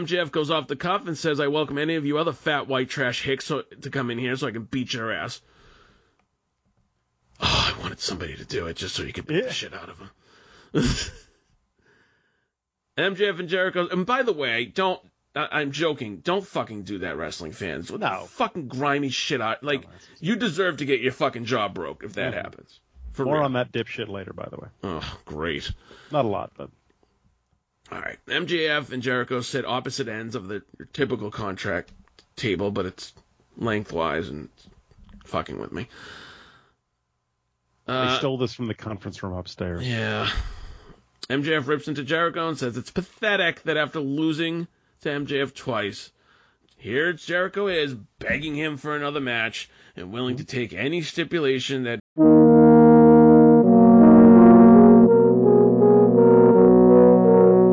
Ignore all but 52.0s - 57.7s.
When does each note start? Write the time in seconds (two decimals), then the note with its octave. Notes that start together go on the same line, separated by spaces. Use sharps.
52.19 D#3 A#3 D#4
52.55 D#4
53.63 B2 F#3 A#3
54.00 D#4
54.35 F4
54.72 G#4
55.08 B2 F#3 A#3 A#4
55.44 G#4
55.80 G#4
56.16 A#4
56.52 B2 F#3 B3
56.88 B4
57.25 A#4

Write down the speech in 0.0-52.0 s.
MJF goes off the cuff and says, I welcome any of you other fat white trash hicks so, to come in here so I can beat your ass. Oh, I wanted somebody to do it just so you could beat Yeah. the shit out of him. MJF and Jericho, and by the way, don't, I, I'm joking, don't fucking do that, wrestling fans. What No. fucking grimy shit out. Like, you deserve to get your fucking jaw broke if that happens. For More real. on that dipshit later, by the way. Oh, great. Not a lot, but All right. MJF and Jericho sit opposite ends of the typical contract table, but it's lengthwise and it's fucking with me. they Uh, stole this from the conference room upstairs. yeah. MJF rips into Jericho and says it's pathetic that after losing to MJF twice, here Jericho is begging him for another match and willing to take any stipulation that